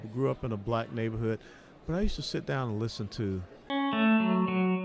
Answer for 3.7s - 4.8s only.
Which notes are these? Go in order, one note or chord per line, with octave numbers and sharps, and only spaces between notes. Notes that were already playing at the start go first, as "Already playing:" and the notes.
Already playing: C#4
A3
F#3
F#3